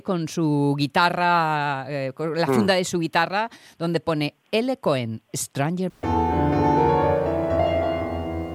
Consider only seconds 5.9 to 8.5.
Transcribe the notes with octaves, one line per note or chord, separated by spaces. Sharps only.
E2 A4
D3 F3
E2 A4
A4
D3 F3 A#4
C#5
F2 D5
E3 E5
F2 E5
F5
E5
E3
F5
E2
E3